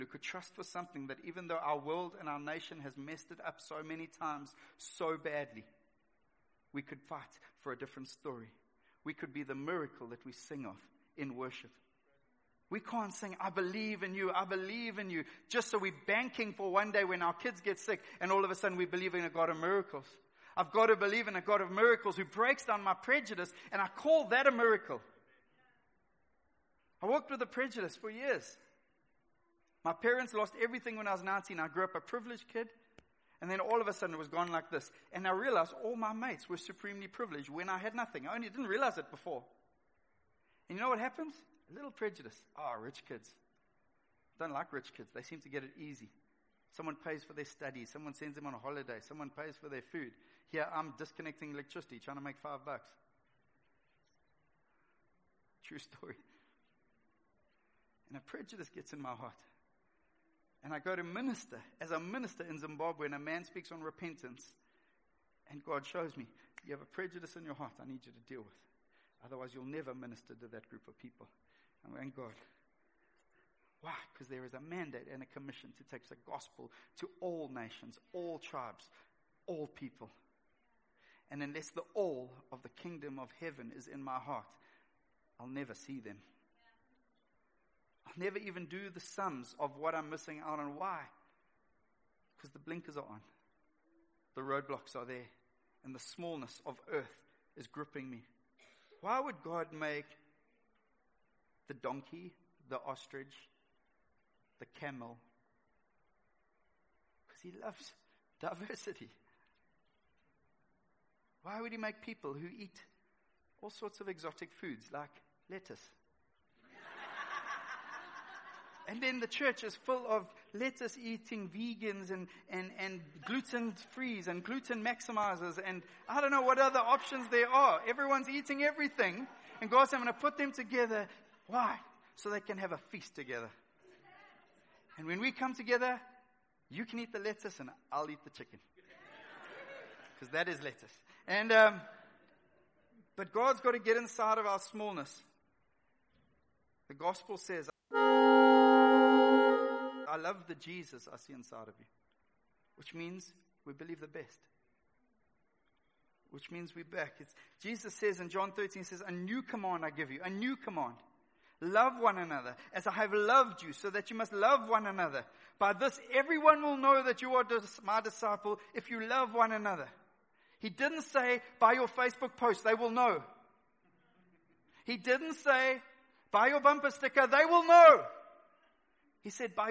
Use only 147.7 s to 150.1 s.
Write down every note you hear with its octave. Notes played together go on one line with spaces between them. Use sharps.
C4 G#4 A#4